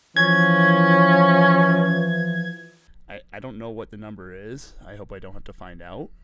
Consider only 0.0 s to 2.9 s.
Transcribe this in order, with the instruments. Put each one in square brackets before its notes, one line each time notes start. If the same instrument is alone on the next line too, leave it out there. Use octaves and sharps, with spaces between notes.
[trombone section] E3 F3 [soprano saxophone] C#4 [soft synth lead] G#6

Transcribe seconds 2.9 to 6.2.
I, I don't know what the number is. I hope I don't have to find out.